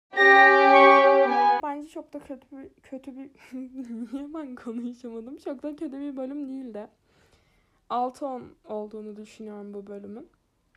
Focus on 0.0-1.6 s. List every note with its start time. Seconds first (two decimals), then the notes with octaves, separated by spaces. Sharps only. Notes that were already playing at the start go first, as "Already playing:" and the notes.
0.18 C#4 G4 A#6
0.74 C#6
1.29 B3 G#5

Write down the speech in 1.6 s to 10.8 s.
Bence çok da kötü bir kötü bir niye ben konuşamadım? Çok da kötü bir bölüm değildi. 6-10 olduğunu düşünüyorum bu bölümün.